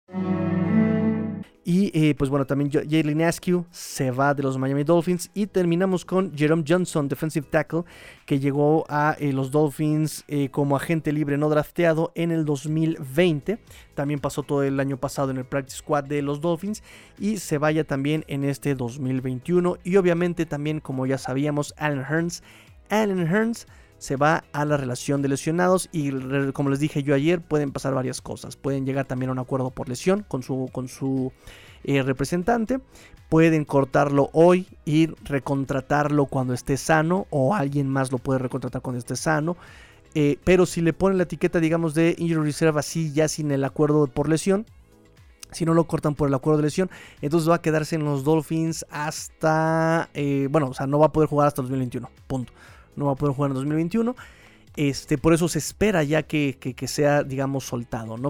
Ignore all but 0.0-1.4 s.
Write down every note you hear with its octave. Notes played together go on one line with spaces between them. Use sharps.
G2 E3 F#3
A3